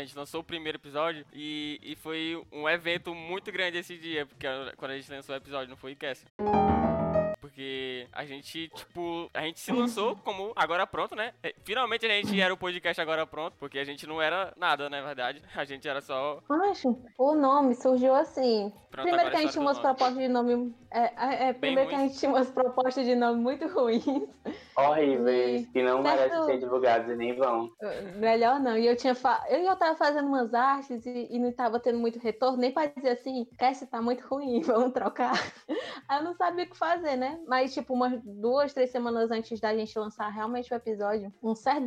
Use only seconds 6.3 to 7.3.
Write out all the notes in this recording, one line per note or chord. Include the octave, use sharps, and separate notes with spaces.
G#3
G#5
E1 G5
D#2
E1 E5
E1
D#5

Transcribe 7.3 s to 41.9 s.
Porque a gente, tipo, a gente se lançou como agora pronto, né? É, finalmente a gente era o podcast agora pronto, porque a gente não era nada, na verdade. A gente era só. Acho, o nome surgiu assim. Pronto, Primeiro que a gente tinha umas propostas de nome é, é, é primeiro que a gente tinha umas propostas de nome muito ruins. Horríveis, que não certo... merecem ser divulgados e nem vão. Melhor não. E eu tinha fa... eu, eu tava fazendo umas artes e, e não tava tendo muito retorno, nem pra dizer assim, Cassie tá muito ruim, vamos trocar. Aí eu não sabia o que fazer, né? Mas, tipo, umas duas, três semanas antes da gente lançar realmente o episódio, um certo